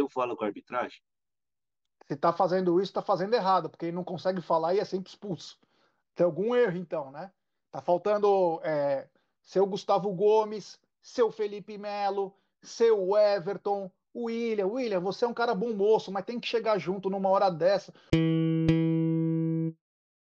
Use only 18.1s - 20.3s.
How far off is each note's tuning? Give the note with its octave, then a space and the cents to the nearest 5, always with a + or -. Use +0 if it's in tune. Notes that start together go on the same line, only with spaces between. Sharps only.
E3 -30
E3 -25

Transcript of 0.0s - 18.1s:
eu falo com a arbitragem? Se tá fazendo isso, tá fazendo errado, porque ele não consegue falar e é sempre expulso. Tem algum erro, então, né? Tá faltando é, seu Gustavo Gomes, seu Felipe Melo, seu Everton, o William. William, você é um cara bom moço, mas tem que chegar junto numa hora dessa.